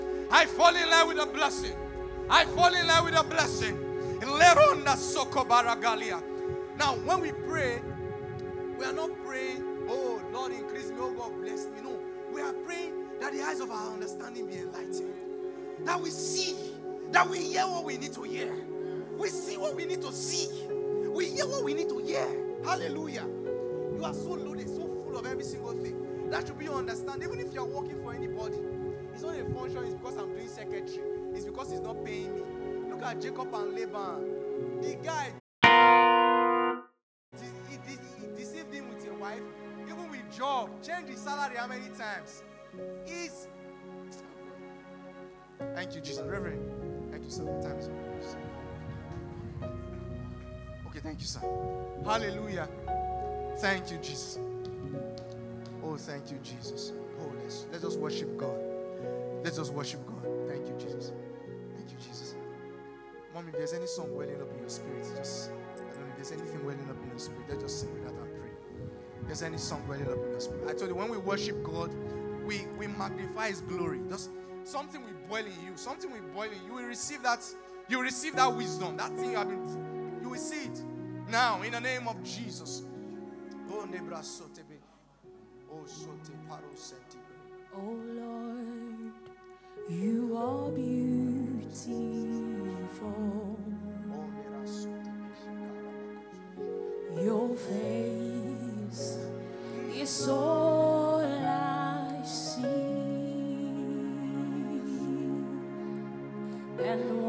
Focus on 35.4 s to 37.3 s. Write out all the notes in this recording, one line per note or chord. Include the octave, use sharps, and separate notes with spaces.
B3 F4 A#4